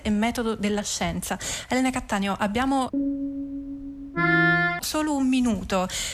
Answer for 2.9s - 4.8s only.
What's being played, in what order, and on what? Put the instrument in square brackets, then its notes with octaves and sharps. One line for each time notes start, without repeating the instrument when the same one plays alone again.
[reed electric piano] C#4
[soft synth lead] E3 [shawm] F4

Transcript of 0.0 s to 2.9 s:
e metodo della scienza. Elena Cattaneo, abbiamo